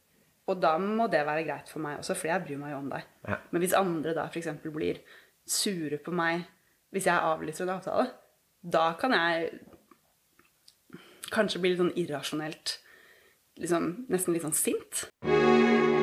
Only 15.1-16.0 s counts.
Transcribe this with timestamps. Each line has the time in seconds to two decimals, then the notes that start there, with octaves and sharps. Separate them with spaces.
15.24 D#2 F#4 G#4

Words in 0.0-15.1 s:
Og da må det være greit for meg også, fordi jeg bryr meg jo om deg. Ja. Men hvis andre da f.eks. blir sure på meg hvis jeg avlyser en avtale, da kan jeg kanskje bli litt sånn irrasjonelt liksom, Nesten litt sånn sint.